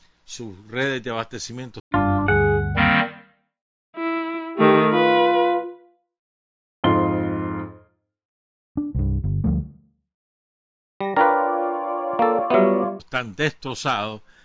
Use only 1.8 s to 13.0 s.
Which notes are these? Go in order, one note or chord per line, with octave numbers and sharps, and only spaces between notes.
F#1 G2 D4 F4
D2 G2 G#4 F#5
D#3 G3 A#3 C4
E4
D#3 A3 G4
F4 B4
F2 G#2 F4 C6 G7
D4
C2 G2
G1
D2 F3 G3 A3
G3 A#6
D4 F4 A#4 B4 C#5 D5 G5 A#5
A#3 A4 F5
F#3 G3 B3 G4 E5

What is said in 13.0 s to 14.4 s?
están destrozados